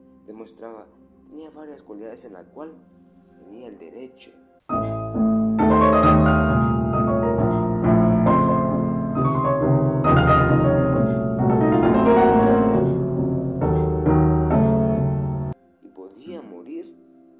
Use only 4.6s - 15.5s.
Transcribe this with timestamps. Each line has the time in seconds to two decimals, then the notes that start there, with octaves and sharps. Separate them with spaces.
4.69 A1 A2 A3 D#5 D#6
5.14 A1 A2 A3
5.59 D#2 D#3 A3 A4 A5
5.70 C5 C6
5.81 C#5 C#6
5.92 D#5 D#6
6.03 D#2 D#3 A3 D#5 D#6
6.26 F5 F6
6.48 C2 A#2 A3
6.93 C2 A#2 A3 D#5 D#6
7.07 C#5 C#6
7.23 A#4 A#5
7.38 A#1 A2 F3
7.82 A#1 A2 F3
8.26 F2 C#3 A3 C5 C6
8.48 C5 C6
8.71 F2 C#3 A3
9.15 C#2 C3 D#3 D#6
9.25 C#6
9.35 C6
9.44 C#5 C#6
9.61 C#2 C3 D#3
10.04 F1 D#2 C#3 F3 D#5 D#6
10.16 F5 F6
10.27 D#5 D#6
10.38 F4 F5
10.49 F1 D#2 C#3 F3 D#4 D#5
10.64 C#4 C#5
10.79 C4 C5
10.93 C2 A#2 F#3 A3 C#4 C#5
11.38 C2 A#2 F#3 A3 F#4
11.50 A4
11.61 D#4 D#5
11.71 F4 F5
11.82 A1 A2 F#3 A3 F4 F5
11.94 C4 C5
12.05 A#3 A#4
12.16 F#4 F#5
12.28 A1 A2 F#3 A3
12.39 C#4 C#5
12.46 A#4
12.50 C4 C5
12.61 A4
12.72 F#1 F2 C3 F#3 F#4
13.16 F#1 F2 C3 F#3
13.61 D#2 D#3 F#3 A4
14.06 D#2 D#3 F#3
14.50 F#1 F#2 C#3 A3 A4
14.95 F#1 F#2 C#3 A3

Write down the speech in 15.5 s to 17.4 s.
y podía morir